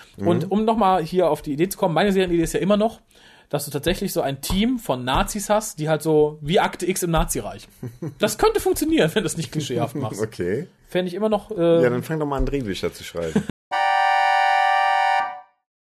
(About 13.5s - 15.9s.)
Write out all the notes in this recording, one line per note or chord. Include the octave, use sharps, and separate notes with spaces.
D5 F#5 G5 A#5 B5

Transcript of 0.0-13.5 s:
Und um nochmal hier auf die Idee zu kommen, meine Serienidee ist ja immer noch, dass du tatsächlich so ein Team von Nazis hast, die halt so wie Akte X im Nazireich. Das könnte funktionieren, wenn du es nicht klischeehaft machst. Okay. Fände ich immer noch äh, Ja, dann fang doch mal an, Drehbücher zu schreiben.